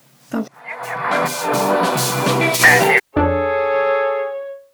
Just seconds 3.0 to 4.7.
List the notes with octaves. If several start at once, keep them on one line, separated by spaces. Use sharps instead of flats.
F2 D4 G#4 A4 C#5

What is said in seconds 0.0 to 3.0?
Так.